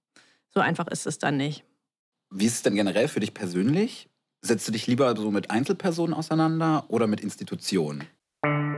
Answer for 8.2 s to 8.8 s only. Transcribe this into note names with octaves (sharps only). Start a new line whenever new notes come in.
D3